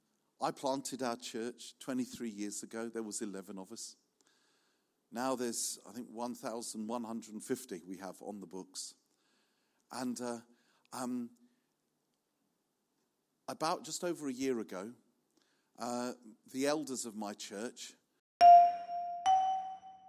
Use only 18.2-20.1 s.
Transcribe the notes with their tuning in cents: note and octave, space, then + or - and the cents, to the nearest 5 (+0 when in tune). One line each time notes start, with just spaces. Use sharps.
F5 +0
F#5 +45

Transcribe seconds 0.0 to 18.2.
I planted our church 23 years ago. There was 11 of us. Now there's, I think, 1,150 we have on the books. And uh, um, about just over a year ago, uh, the elders of my church,